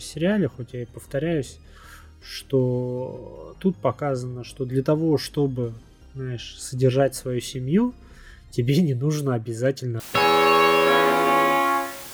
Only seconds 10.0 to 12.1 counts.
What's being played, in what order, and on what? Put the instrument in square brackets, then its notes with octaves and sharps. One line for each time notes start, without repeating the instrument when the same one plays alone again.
[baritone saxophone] E2 [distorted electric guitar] C#5 [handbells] G#5 E6
[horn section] C#4 F4